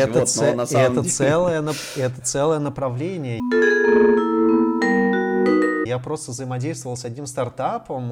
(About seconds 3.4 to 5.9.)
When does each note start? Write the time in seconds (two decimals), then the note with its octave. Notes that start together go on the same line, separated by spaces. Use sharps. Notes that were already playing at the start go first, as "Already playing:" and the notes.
Already playing: B3
3.52 F4 A4
3.62 G#4
3.70 A4
3.84 A#3
4.17 E4
4.49 B3
4.82 G3 A#4
5.13 F#4
5.46 D#4 B4
5.62 A#4